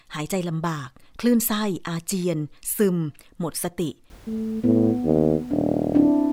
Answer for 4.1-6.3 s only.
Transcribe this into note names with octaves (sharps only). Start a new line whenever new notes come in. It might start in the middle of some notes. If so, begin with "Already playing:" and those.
A3
A2 B3
D#2
D#1 D4
C4 D4 E4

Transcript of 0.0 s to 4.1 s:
หายใจลำบากคลื่นไส้ อาเจียนซึมหมดสติ